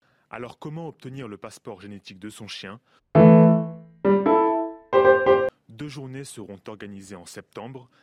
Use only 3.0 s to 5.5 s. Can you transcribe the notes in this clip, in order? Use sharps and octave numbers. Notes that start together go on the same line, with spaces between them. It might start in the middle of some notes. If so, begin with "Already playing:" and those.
E3 A3
G3
E4 A4
G4 C5
G4 C5
G4 C5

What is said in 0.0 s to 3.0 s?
Alors comment obtenir le passeport génétique de son chien?